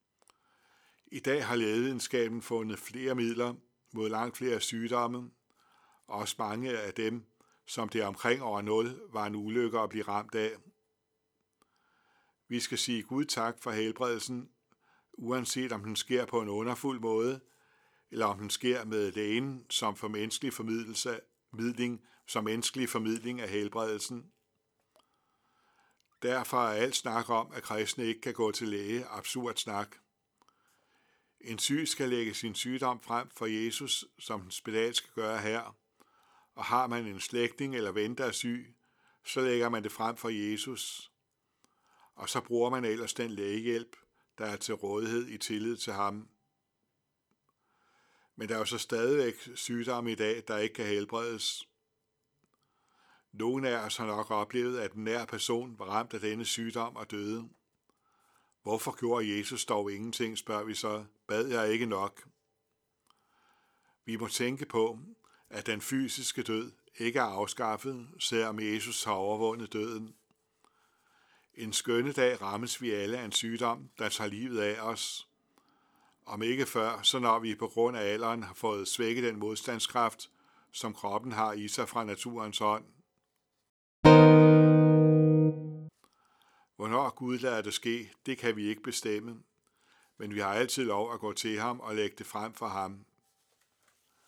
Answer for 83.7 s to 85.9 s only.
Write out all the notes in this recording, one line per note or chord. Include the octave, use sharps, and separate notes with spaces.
D#3 B3 D#4 A#4 C5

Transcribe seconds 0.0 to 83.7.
I dag har lægevidenskaben fundet flere midler mod langt flere sygdomme, og også mange af dem, som det omkring over 0 var en ulykke at blive ramt af. Vi skal sige Gud tak for helbredelsen, uanset om den sker på en underfuld måde, eller om den sker med lægen som for menneskelig formidlelse, midling, som menneskelig formidling af helbredelsen. Derfor er alt snak om, at kristne ikke kan gå til læge, absurd snak. En syg skal lægge sin sygdom frem for Jesus, som den spedal skal gøre her. Og har man en slægtning eller ven, der er syg, så lægger man det frem for Jesus. Og så bruger man ellers den lægehjælp, der er til rådighed i tillid til ham. Men der er jo så stadigvæk sygdomme i dag, der ikke kan helbredes. Nogle af os har nok oplevet, at en nær person var ramt af denne sygdom og døde. Hvorfor gjorde Jesus dog ingenting, spørger vi så. Bad jeg ikke nok? Vi må tænke på, at den fysiske død ikke er afskaffet, selvom Jesus har overvundet døden. En skønne dag rammes vi alle af en sygdom, der tager livet af os. Om ikke før, så når vi på grund af alderen har fået svækket den modstandskraft, som kroppen har i sig fra naturens hånd.